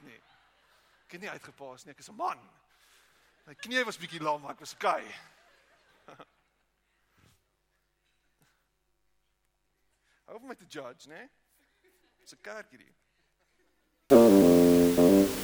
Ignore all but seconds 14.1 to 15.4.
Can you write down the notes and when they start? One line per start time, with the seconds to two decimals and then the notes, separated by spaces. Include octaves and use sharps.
14.11 C#3
14.15 A#2
14.29 G2
14.42 F2
14.97 F2
15.09 G2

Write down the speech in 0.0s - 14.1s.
nie. Ek het nie uitgepaas nie. Ek is 'n man. My knie was bietjie lam, maar ek was okay. Hou op met die judge, né? Dis 'n kerk hierdie.